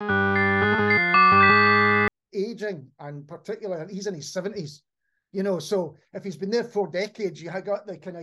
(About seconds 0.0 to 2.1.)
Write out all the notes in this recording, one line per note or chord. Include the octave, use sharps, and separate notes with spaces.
G#3
G2 G3 F#6
A6 C7
G#2 G#3 F#6
A3
G#2 G#3
A6 C7
F3
F#3 D6
G2 G3
G6 B6
G#2 G#3
D6
B6